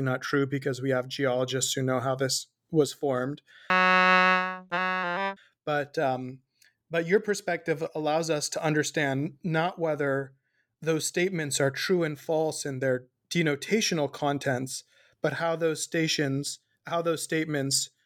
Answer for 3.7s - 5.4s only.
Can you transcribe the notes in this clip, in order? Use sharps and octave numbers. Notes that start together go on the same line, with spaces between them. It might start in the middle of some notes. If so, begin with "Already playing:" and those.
Already playing: F#3
F3
F#3
F3
G3